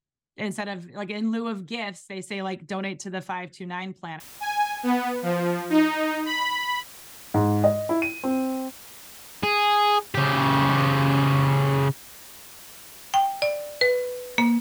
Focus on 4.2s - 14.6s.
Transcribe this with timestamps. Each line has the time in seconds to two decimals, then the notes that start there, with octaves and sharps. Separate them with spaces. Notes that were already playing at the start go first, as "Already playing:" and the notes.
4.40 G#5
4.83 B3
5.22 F3
5.70 D#4
6.26 B5
7.34 G#2
7.64 D#5
7.89 E4
8.02 D#7
8.23 C4
9.43 G#4
10.15 C#3 G4
13.14 G5
13.42 D5
13.81 B4
14.38 A#3